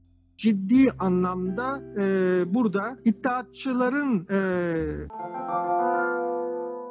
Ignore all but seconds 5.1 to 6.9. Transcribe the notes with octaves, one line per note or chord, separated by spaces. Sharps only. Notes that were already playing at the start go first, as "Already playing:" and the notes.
Already playing: A3
F3 F5
C4 G5
F3 D6
F3
B3
F4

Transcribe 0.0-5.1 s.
ciddi anlamda e, burada iddiatçıların e,